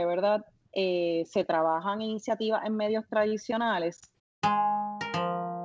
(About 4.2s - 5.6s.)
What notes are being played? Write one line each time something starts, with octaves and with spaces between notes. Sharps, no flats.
G#3
A#4
F3